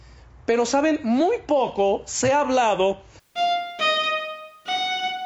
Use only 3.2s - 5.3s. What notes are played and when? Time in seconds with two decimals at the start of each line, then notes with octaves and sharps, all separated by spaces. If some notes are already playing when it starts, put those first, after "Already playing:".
3.36 F5
3.79 D#5
4.66 F#5